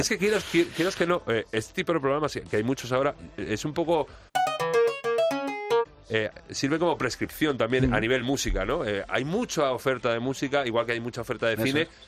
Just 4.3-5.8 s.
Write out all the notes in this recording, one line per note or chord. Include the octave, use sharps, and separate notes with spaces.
F#5
D#5
E3
A#3
C#5
A#3
E5
C#4
G#4
A#3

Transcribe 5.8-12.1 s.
eh, sirve como prescripción también a nivel música, ¿no? Eh, hay mucha oferta de música, igual que hay mucha oferta de Eso, cine,